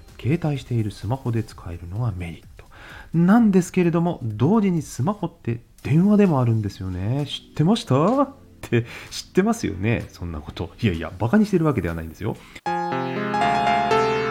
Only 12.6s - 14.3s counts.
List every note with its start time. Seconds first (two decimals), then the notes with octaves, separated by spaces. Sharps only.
12.66 F3 G#5
12.92 C3
13.16 G#3
13.34 G#5
13.41 D2 F5
13.55 G#5
13.67 D2 F5
13.91 C3 A4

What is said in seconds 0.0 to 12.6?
携帯しているスマホで使えるのはメリット。なんですけれども同時にスマホって電話でもあるんですよね。知ってました？って知ってますよね？そんなこと。いやいやバカにしてるわけではないんですよ。